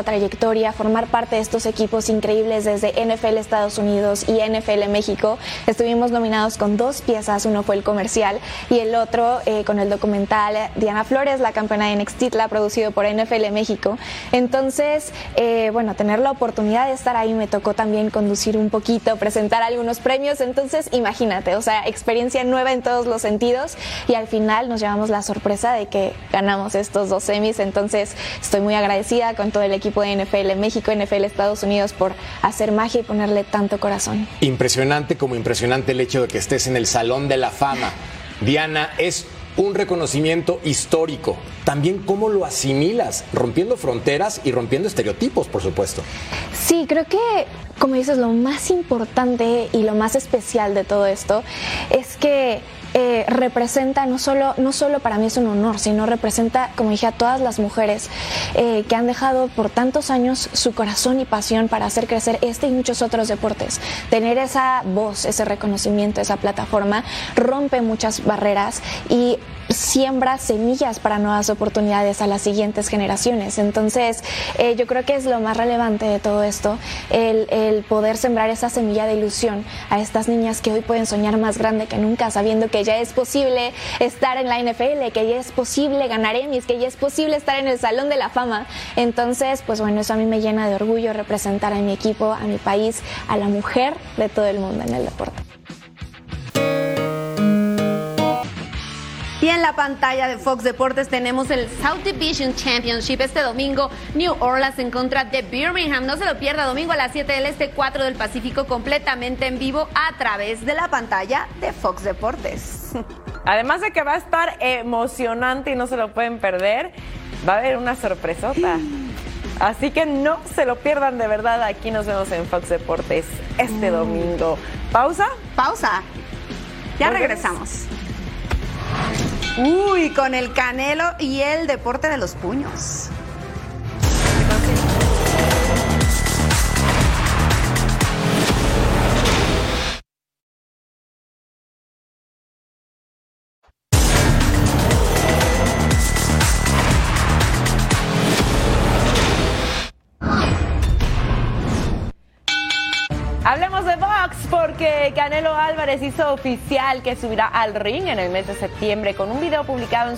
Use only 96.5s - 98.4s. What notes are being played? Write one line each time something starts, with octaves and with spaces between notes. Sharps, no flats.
D#3 C#4
D#3
G#3
D#3
B3 D#4